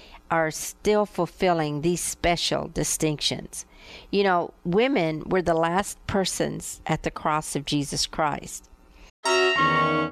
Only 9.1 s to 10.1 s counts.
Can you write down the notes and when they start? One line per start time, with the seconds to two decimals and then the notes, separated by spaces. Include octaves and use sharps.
9.25 C#4 F#4 E5 A#5
9.58 E2 D#3 C#4 C#6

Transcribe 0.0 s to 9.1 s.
are still fulfilling these special distinctions. You know, women were the last persons at the cross of Jesus Christ.